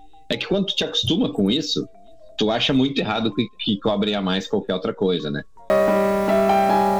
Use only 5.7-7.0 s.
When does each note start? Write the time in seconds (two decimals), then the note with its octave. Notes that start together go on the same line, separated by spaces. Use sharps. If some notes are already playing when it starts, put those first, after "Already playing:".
Already playing: G3 C#5 D#5
5.88 G3
6.28 G3 E5
6.49 G5
6.69 G3 G#5